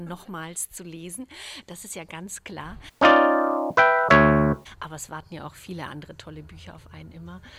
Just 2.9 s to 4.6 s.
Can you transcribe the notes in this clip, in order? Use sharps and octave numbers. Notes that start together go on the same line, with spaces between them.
C#4 D#4 F4 D5
B4 E5 G5
D2 C#5 E5